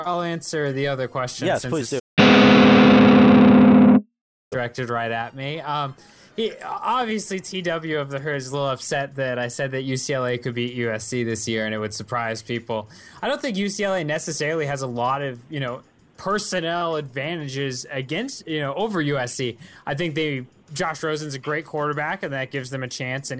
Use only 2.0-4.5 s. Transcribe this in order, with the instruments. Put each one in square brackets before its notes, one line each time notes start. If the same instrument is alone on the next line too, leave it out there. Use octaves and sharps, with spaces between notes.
[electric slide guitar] G#3 B3 C4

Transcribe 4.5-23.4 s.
directed right at me. Um, he, obviously, TW of the Herd is a little upset that I said that UCLA could beat USC this year, and it would surprise people. I don't think UCLA necessarily has a lot of you know personnel advantages against you know over USC. I think they Josh Rosen's a great quarterback, and that gives them a chance in